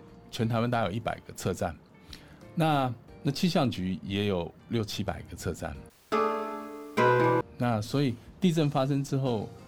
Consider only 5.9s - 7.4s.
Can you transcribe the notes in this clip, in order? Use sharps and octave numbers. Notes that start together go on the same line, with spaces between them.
A3 D4 G#4
B2 B4 C5 G5
E3 D4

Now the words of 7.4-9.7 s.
那所以地震发生之后，